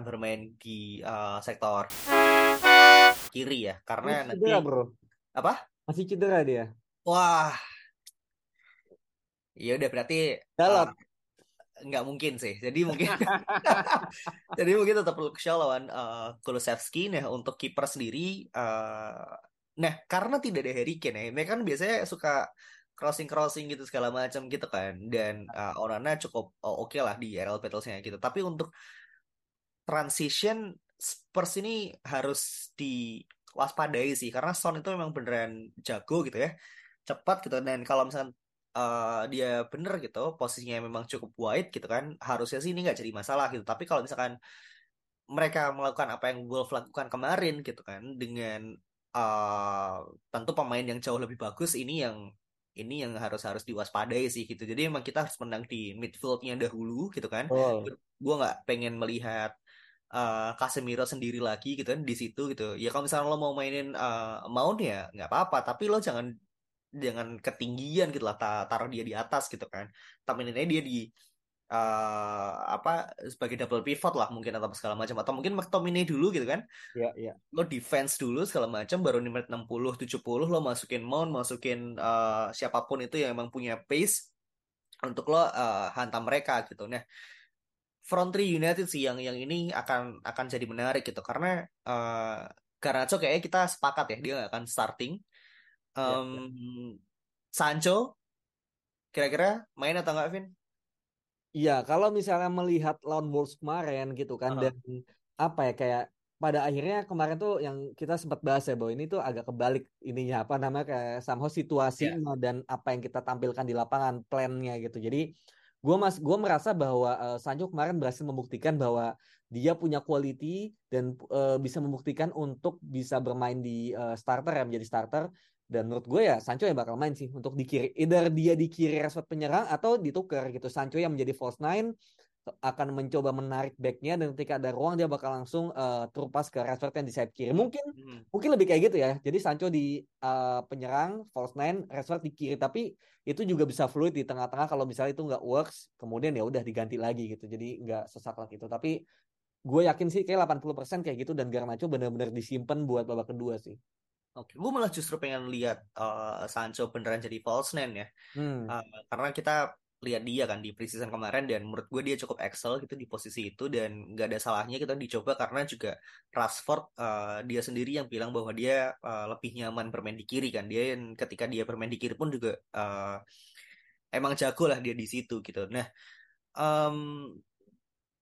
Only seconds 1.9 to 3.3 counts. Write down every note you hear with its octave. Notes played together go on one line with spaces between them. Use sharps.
C#4 E4 G#4
D4 F#4 B4 D5 F#5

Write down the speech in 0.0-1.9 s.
bermain di uh, sektor